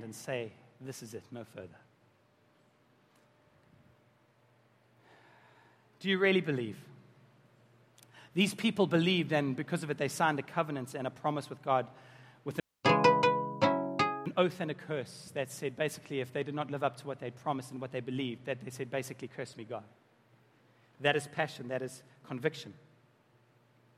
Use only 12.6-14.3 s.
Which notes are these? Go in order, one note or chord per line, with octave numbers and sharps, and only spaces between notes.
C#3 E3 G#3 G#4
B4
B4
F#3 C#4 E4
G#4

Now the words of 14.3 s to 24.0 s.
an oath and a curse that said basically, if they did not live up to what they'd promised and what they believed, that they said basically, curse me, God. That is passion, that is conviction.